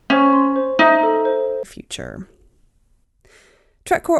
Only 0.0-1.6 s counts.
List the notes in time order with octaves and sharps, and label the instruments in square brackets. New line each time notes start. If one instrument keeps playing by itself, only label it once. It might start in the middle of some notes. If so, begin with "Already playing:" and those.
[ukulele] C#4 [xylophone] C5
[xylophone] C6
C5
[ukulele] D#4 [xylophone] E5
[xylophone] A4
C5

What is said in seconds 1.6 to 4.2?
future. TrekCore